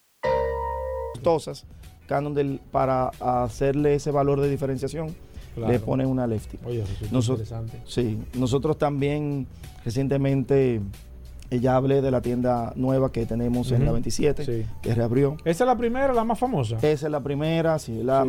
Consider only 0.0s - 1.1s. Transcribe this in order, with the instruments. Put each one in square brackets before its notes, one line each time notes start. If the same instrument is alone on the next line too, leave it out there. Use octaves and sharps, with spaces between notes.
[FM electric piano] C#2 A#4 C5 D5 A#5 B5